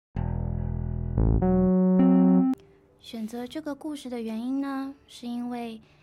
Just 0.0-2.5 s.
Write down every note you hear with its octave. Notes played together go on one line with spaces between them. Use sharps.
E1
A1
F#3
C4